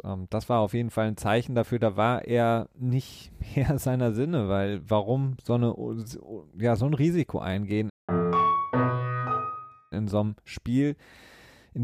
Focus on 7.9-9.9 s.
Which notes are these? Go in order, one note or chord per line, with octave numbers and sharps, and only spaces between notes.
F2
C#6
B2
D#6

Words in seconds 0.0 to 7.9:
ähm, das war auf jeden Fall ein Zeichen dafür, da war er nicht mehr seiner Sinne, weil warum so eine, ja, so ein Risiko eingehen